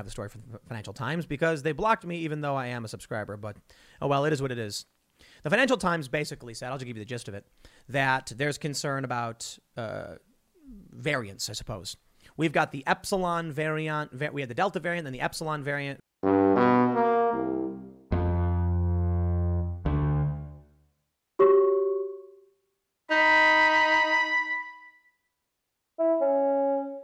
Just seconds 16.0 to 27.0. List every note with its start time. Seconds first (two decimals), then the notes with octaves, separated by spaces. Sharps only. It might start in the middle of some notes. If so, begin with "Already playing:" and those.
16.23 G2
16.56 B2
16.94 A#3
17.33 C2
18.12 F2
19.86 D2
21.39 F#4 G4 C#5 C#6
23.10 D#4 B5
25.99 E4
26.21 C#4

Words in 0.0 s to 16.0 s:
have the story from the Financial Times because they blocked me, even though I am a subscriber. But oh well, it is what it is. The Financial Times basically said, I'll just give you the gist of it, that there's concern about uh, variants, I suppose. We've got the epsilon variant, we had the delta variant, then the epsilon variant,